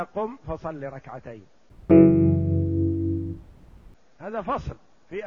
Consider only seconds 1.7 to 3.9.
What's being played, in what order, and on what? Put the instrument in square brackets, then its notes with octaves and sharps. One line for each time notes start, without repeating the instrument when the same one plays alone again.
[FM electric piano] F#2 C#3 E3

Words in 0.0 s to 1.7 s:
قم فصل ركعتين.